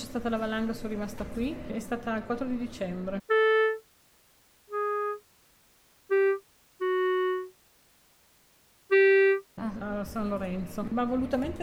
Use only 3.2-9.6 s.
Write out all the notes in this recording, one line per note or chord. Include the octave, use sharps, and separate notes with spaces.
A4
G#4
G4
F#4
G4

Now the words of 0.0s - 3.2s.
c'è stata la valanga sono rimasta qui, è stata il 4 di dicembre